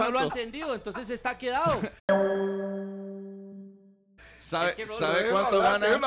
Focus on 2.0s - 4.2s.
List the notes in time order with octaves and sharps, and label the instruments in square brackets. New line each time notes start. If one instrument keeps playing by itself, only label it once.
[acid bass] G3 [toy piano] D5